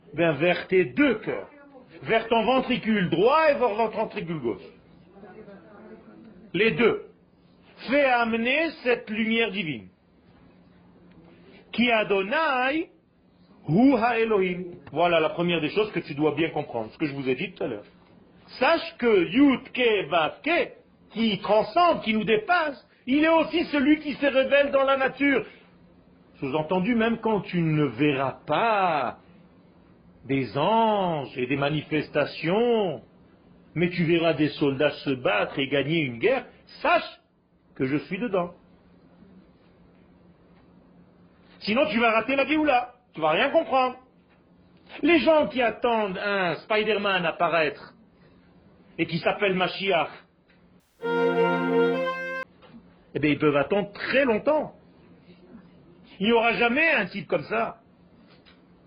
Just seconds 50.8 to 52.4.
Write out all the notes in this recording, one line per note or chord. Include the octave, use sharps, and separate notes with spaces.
F3 C4 A#4
A#4
A#4
C5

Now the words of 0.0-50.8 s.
Ben, vers tes deux cœurs. Vers ton ventricule droit et vers ton ventricule gauche. Les deux. Fais amener cette lumière divine. Voilà la première des choses que tu dois bien comprendre, ce que je vous ai dit tout à l'heure. Sache que Yud Ke Ke, qui transcende, qui nous dépasse, il est aussi celui qui se révèle dans la nature. Sous-entendu, même quand tu ne verras pas des anges et des manifestations, mais tu verras des soldats se battre et gagner une guerre, sache que je suis dedans. Sinon tu vas rater la Géoula, tu vas rien comprendre. Les gens qui attendent un Spider-Man apparaître et qui s'appelle Mashiach,